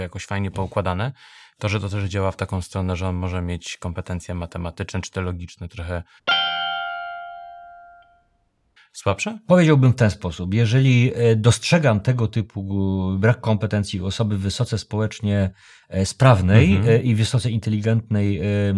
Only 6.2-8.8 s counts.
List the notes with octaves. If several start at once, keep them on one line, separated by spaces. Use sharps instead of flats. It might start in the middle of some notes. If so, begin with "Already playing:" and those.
F5 G5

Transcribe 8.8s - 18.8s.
słabsze? Powiedziałbym w ten sposób. Jeżeli e, dostrzegam tego typu brak kompetencji osoby wysoce społecznie sprawnej mhm. E, i wysoce inteligentnej